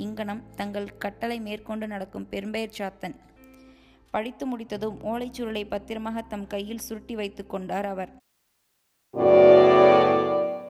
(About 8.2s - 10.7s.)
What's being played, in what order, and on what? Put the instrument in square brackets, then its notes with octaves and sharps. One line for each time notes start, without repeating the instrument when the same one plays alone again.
[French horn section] F#2 A2 C#3 B3 F#4 D5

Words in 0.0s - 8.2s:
இங்கனம் தங்கள் கட்டளை மேற்கொண்டு நடக்கும் பெரும்பெயர் சாத்தன் படித்து முடித்ததும் ஓலைச்சுருளை பத்திரமாக தம் கையில் சுருட்டி வைத்து கொண்டார் அவர்.